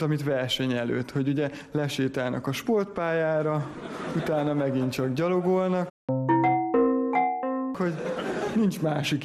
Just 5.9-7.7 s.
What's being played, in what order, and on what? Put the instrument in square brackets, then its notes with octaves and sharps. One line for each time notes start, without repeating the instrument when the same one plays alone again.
[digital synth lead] C3
[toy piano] E4
F#5
[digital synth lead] C4 [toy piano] A#4
[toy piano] F#5 G#5
[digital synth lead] C4